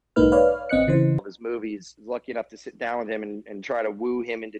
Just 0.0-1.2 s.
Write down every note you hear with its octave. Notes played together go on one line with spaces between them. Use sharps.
B1 G#2 A#3 D#4 B4 F6
B4 C#5 D5 F5 F6
G#1 C4 D#5 F#6 C#7
C#3 E3 C5